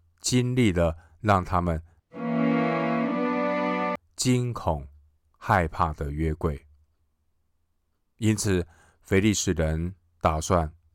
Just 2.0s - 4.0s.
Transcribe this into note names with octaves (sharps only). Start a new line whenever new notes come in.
E3 A#3 C#4
F#3 B3 D4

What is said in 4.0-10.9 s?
惊恐害怕的约柜，因此非利士人打算